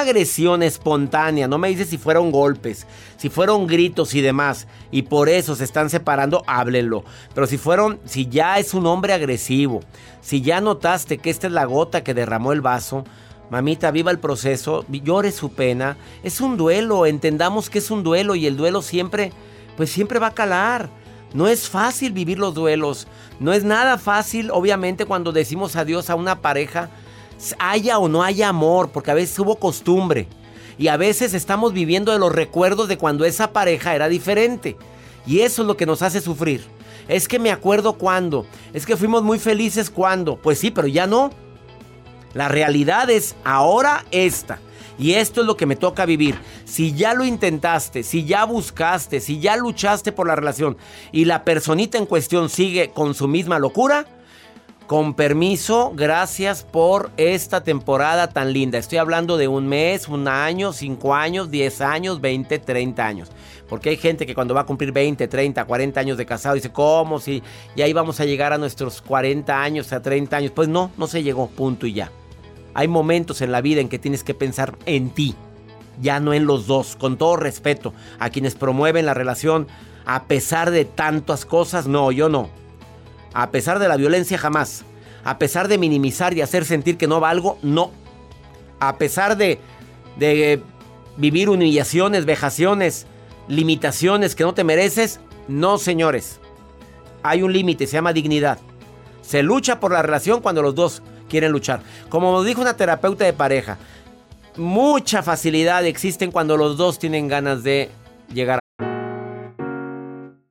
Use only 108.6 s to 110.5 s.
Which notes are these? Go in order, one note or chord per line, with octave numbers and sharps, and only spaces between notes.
A#2 G#3 F#4
C#3 A#3 F#4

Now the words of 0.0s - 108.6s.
agresión espontánea, no me dices si fueron golpes, si fueron gritos y demás, y por eso se están separando, háblenlo. Pero si fueron, si ya es un hombre agresivo, si ya notaste que esta es la gota que derramó el vaso, mamita, viva el proceso, llore su pena. Es un duelo, entendamos que es un duelo y el duelo siempre, pues siempre va a calar. No es fácil vivir los duelos. No es nada fácil, obviamente, cuando decimos adiós a una pareja haya o no haya amor, porque a veces hubo costumbre. Y a veces estamos viviendo de los recuerdos de cuando esa pareja era diferente. Y eso es lo que nos hace sufrir. Es que me acuerdo cuando. Es que fuimos muy felices cuando. Pues sí, pero ya no. La realidad es ahora esta. Y esto es lo que me toca vivir. Si ya lo intentaste, si ya buscaste, si ya luchaste por la relación y la personita en cuestión sigue con su misma locura, con permiso, gracias por esta temporada tan linda. Estoy hablando de un mes, un año, cinco años, diez años, 20, 30 años. Porque hay gente que cuando va a cumplir 20, 30, 40 años de casado dice, ¿cómo? Si ya íbamos a llegar a nuestros 40 años, a 30 años. Pues no, no se llegó, punto y ya. Hay momentos en la vida en que tienes que pensar en ti, ya no en los dos, con todo respeto a quienes promueven la relación A pesar de tantas cosas, no, yo no. A pesar de la violencia, jamás. A pesar de minimizar y hacer sentir que no valgo, no. A pesar de, de vivir humillaciones, vejaciones, limitaciones que no te mereces, no, señores. Hay un límite, se llama dignidad. Se lucha por la relación cuando los dos quieren luchar. Como dijo una terapeuta de pareja, mucha facilidad existe cuando los dos tienen ganas de llegar